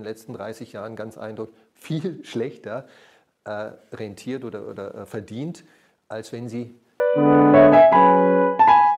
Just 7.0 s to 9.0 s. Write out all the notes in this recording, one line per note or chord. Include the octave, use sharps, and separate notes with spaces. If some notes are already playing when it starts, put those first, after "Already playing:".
Already playing: B4 D5
D3 G#3 B3
C#5 E5
E5 G#5
F#3 C#4 G#4 B4 G#5 B5
A5
G#5 B5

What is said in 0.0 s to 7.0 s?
letzten 30 Jahren ganz eindeutig viel schlechter äh, rentiert oder, oder äh, verdient, als wenn Sie